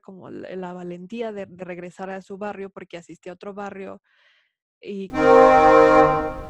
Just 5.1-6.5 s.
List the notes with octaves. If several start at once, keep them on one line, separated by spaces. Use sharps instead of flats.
D#3 C4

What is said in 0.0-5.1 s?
como la, valentía de, regresar a su barrio porque asistía a otro barrio y